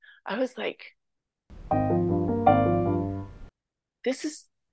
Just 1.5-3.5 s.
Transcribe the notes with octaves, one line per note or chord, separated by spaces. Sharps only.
G#1 D#5 G5
F3
G2
A#3
G#1 D5 F5
F3
G2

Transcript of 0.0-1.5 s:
I was like,